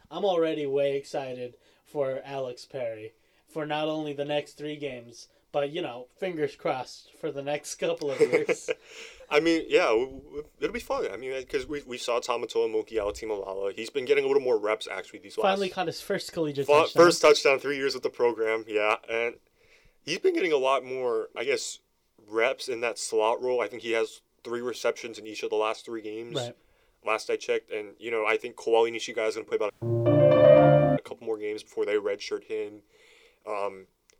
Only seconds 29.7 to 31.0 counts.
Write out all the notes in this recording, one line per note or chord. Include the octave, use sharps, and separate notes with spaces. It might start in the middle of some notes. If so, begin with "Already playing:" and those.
A#2
D3 D5
C5
D2 D5
C5 D#5
D3 D5 F5
C4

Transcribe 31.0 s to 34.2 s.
a couple more games before they redshirt him. Um,